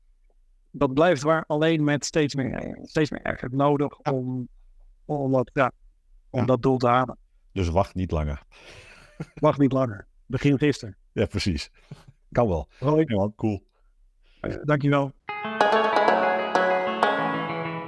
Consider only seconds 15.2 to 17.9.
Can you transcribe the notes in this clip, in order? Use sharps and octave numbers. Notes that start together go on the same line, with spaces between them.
G#4
A3
G#3 G#4
A3
C#5
A3
G#3 E4
F#3 A3
G#4
G#4
F#3 E4
G#4
A3
G#3 C#4
E3
E3
E3
E3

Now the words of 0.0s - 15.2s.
Dat blijft waar, alleen met steeds meer, steeds meer effort nodig om, om, dat, ja, om Ja. dat doel te halen. Dus wacht niet langer. Wacht niet langer. Begin gisteren. Ja, precies. Kan wel. Hoi, Ja, cool. dankjewel.